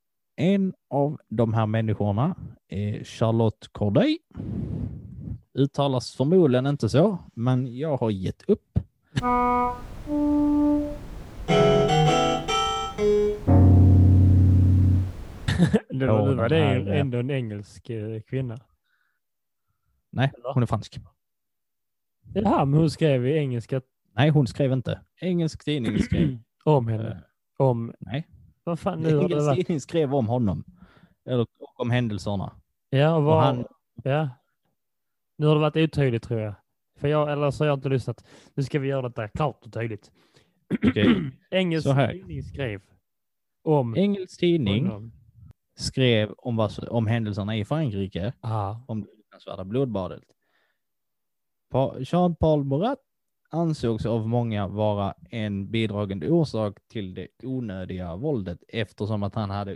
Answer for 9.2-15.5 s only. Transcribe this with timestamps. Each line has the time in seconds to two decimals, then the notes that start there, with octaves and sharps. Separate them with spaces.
9.22 B3
10.09 D4
11.48 C#3 E3 F#3 G3 E4
11.88 D#3 G4 F#5
12.05 D3 B3 C#4 E4 G4 D5
12.48 G4 A4 A#5 D6
12.98 G#3
13.47 F#2 C3 F#3 A#3 C4 D4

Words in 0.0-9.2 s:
en av de här människorna är Charlotte Corday. Uttalas förmodligen inte så, men jag har gett upp.